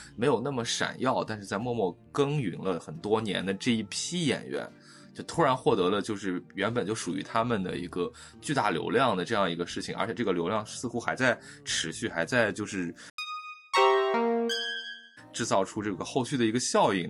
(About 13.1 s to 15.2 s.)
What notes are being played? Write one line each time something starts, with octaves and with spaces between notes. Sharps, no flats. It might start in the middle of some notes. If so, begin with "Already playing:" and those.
D#6
G4 C5 E5 A#5 C#6
A#3
G6 G#6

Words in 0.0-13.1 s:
没有那么闪耀，但是在默默耕耘了很多年的这一批演员。就突然获得了就是原本就属于他们的一个巨大流量的这样一个事情，而且这个流量似乎还在持续，还在就是